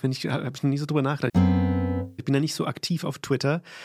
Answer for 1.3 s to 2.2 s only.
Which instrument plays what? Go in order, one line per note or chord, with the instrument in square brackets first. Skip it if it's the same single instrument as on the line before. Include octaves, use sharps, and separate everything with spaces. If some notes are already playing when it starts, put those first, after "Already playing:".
[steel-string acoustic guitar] F#2 B3 C4